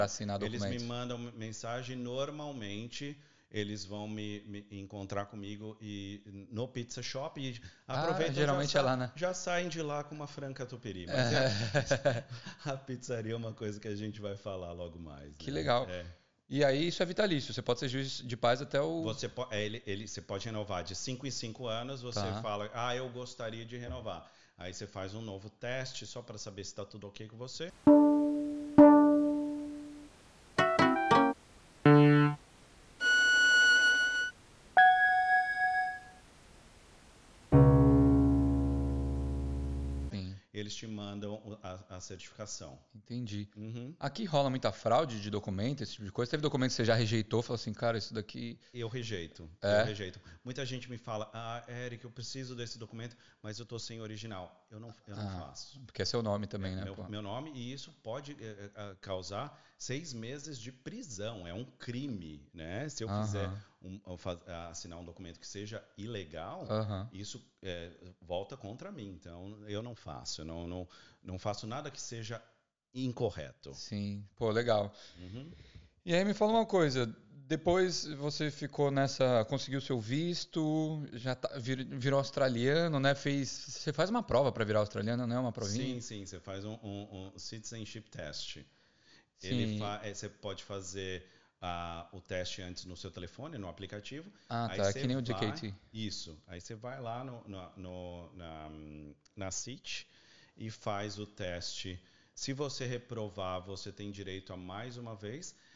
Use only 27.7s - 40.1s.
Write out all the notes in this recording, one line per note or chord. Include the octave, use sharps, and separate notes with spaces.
D4
D4
F#4 E5
C4 E4 F#4
G5
A#3 C#4
D3
F#6
F#5 G#6
C#2 B2 C#4 A#5 E6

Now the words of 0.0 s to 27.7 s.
assinar Eles documentos. me mandam mensagem normalmente. Eles vão me, me encontrar comigo e no pizza shop e aproveitam Ah, geralmente já, é lá, né? já saem de lá com uma franca tupiri. Mas é- a pizzaria é uma coisa que a gente vai falar logo mais. Que né? legal. É. E aí isso é vitalício. Você pode ser juiz de paz até o. Você, po- é, ele, ele, você pode renovar de 5 em 5 anos. Você Tá. fala, ah, eu gostaria de renovar. Aí você faz um novo teste só para saber se está tudo ok com você.